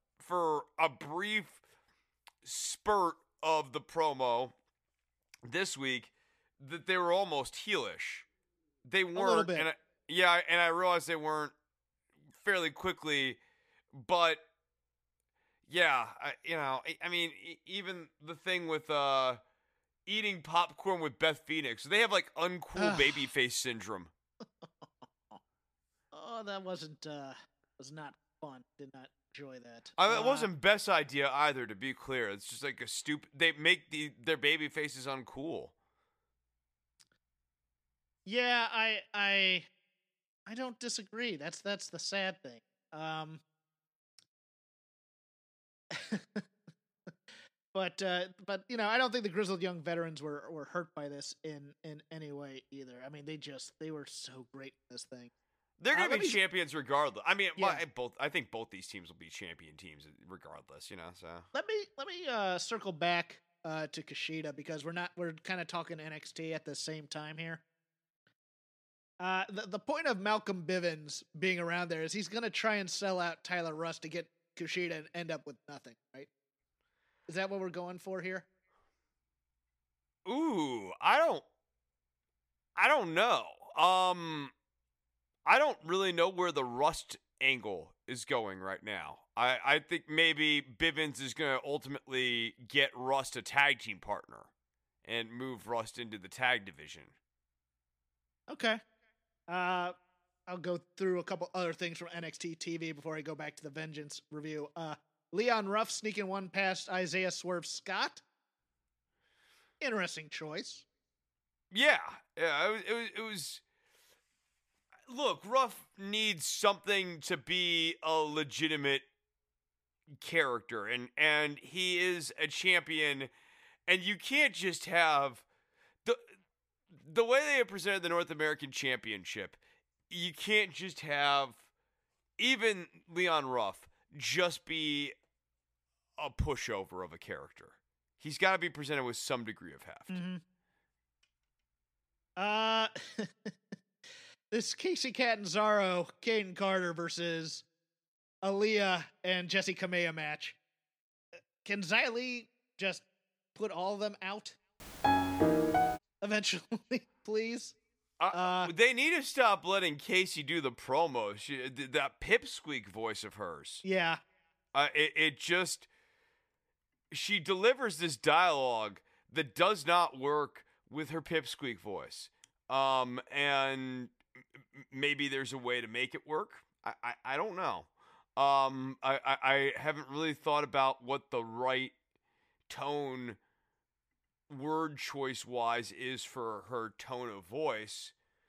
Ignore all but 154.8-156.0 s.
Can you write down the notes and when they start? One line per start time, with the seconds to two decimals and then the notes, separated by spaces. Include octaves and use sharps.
155.04 F#2 G#5
155.40 E3 A#3 D#4
155.74 F#5